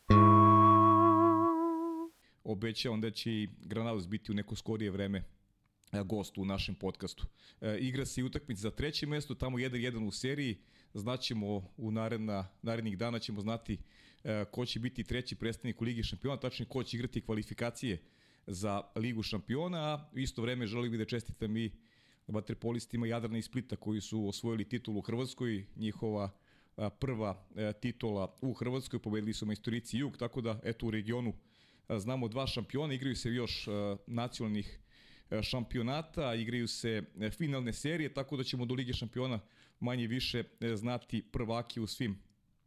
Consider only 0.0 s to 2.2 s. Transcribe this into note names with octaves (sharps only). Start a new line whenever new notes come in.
G#2 E4 C#6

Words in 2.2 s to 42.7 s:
obećao da će i Granados biti u neko skorije vreme e, gost u našem podcastu. E, igra se i utakmica za treće mesto, tamo 1-1 u seriji, znaćemo u naredna, narednih dana ćemo znati e, ko će biti treći predstavnik u Ligi šampiona, tačnije ko će igrati kvalifikacije za Ligu šampiona, a isto vreme želim bi da čestitam i vaterpolistima Jadrana i Splita koji su osvojili titulu u Hrvatskoj, njihova prva e, titula u Hrvatskoj, pobedili su majstorici Jug, tako da eto u regionu znamo dva šampiona, igraju se još nacionalnih e, šampionata, igraju se e, finalne serije, tako da ćemo do Lige šampiona manje više znati prvaki u svim,